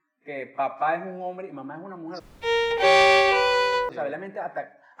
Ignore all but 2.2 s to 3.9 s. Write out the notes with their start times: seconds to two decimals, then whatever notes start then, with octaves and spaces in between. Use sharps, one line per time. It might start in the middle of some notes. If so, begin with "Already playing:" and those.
2.43 A#4
2.79 G4 C#5
3.33 B4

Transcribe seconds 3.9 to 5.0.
O sea, realmente ata-